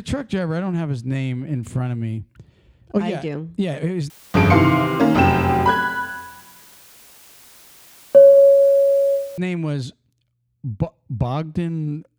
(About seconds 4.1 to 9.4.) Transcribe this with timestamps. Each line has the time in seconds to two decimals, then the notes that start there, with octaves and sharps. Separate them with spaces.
4.34 G1 F2 C#3 D7
4.50 C3 D#3 E3 F5 C6 C#7
5.00 D#3 A#3 C#4
5.14 F1 F#2 F#3 G5 E7
5.66 B5 F#6 G#6
8.15 C#5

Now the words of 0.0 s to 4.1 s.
truck driver, I don't have his name in front of me. Oh, I yeah. do. Yeah, his